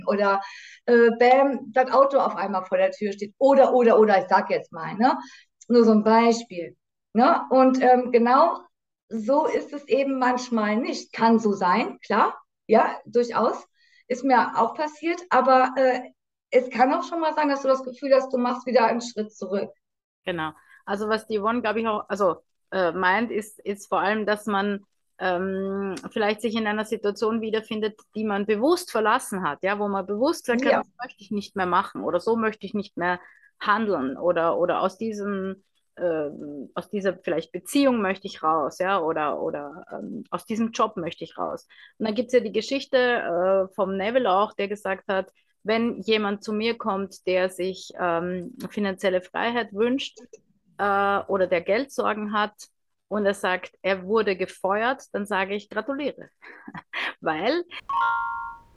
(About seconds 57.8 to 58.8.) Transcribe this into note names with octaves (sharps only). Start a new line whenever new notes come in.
A#5 C6 C#6 F6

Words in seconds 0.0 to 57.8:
oder äh, Bäm, das Auto auf einmal vor der Tür steht oder, oder, oder, ich sag jetzt mal, ne? Nur so ein Beispiel. Ne? Und ähm, genau so ist es eben manchmal nicht. Kann so sein, klar, ja, durchaus. Ist mir auch passiert, aber äh, es kann auch schon mal sein, dass du das Gefühl hast, du machst wieder einen Schritt zurück. Genau. Also was die Yvonne, glaube ich, auch, also äh, meint, ist, ist vor allem, dass man ähm, vielleicht sich in einer Situation wiederfindet, die man bewusst verlassen hat, ja, wo man bewusst sagt, ja. das möchte ich nicht mehr machen oder so möchte ich nicht mehr handeln oder, oder aus diesem äh, aus dieser vielleicht Beziehung möchte ich raus, ja, oder, oder ähm, aus diesem Job möchte ich raus. Und dann gibt es ja die Geschichte äh, vom Neville auch, der gesagt hat, wenn jemand zu mir kommt, der sich ähm, finanzielle Freiheit wünscht, äh, oder der Geldsorgen hat und er sagt, er wurde gefeuert, dann sage ich gratuliere. Weil